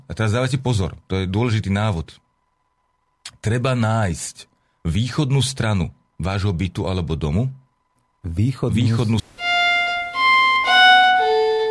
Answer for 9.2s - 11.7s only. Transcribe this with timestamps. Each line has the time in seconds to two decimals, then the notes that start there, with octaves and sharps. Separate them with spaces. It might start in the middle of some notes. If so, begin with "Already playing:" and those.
9.40 F5
10.16 C6
10.65 F#5
11.18 A4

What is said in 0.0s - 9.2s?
A teraz dávajte pozor, to je dôležitý návod treba nájsť východnú stranu vášho bytu alebo domu, Východnú, východnú